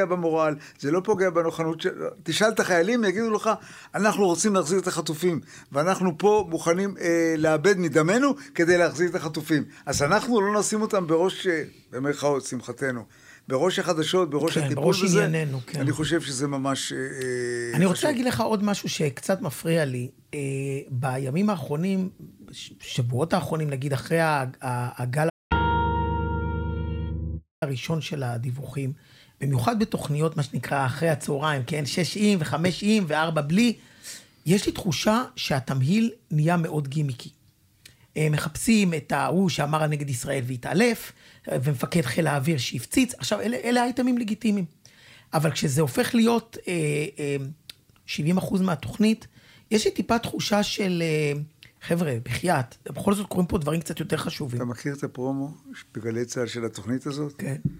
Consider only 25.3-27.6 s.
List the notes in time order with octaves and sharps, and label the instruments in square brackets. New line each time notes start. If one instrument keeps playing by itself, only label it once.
[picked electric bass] D#2 G#2 E3 [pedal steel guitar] A#4